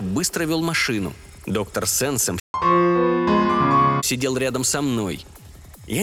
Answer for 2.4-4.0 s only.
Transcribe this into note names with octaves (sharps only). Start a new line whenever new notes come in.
C6
F3 C#6
B3
G#3 C6
D6
C#3
C#6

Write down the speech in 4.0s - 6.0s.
сидел рядом со мной. Я